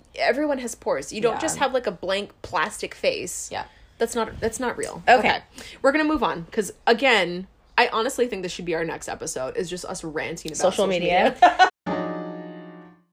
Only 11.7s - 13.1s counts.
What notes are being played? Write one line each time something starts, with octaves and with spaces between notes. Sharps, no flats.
F3 F#3 D4 D#4 G#4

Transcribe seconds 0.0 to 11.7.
everyone has pores. You don't Yeah. just have like a blank plastic face. Yeah. That's not that's not real. Okay. We're going to move on cuz again, I honestly think this should be our next episode is just us ranting about social, media.